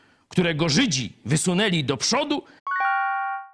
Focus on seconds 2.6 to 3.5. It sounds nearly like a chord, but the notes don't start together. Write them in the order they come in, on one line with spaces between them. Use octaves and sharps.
C#6 F#6 A#6 G5 F6